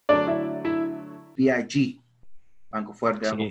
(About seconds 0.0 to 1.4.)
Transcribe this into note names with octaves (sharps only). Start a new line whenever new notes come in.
D3 F#3 A3 D4 D5
E4 E5
E4 E5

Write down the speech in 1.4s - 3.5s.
B.I.G. Banco fuerte, banco Sí.